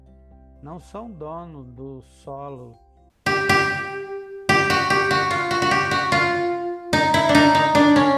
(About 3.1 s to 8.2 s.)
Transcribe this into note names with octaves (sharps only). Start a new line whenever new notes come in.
G4
G4
G4
F#4
G4
F#4
F4
F#4
F#4
G4
F#4
F4
D#4
E4
D4
D#4
D#4
D4
C#4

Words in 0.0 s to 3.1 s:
não são donos do solo